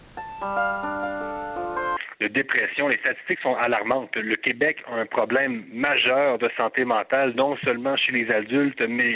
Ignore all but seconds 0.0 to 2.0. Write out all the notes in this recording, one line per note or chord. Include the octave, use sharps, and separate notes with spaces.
A5
G3
F5
D4
F5
A4
F3
C5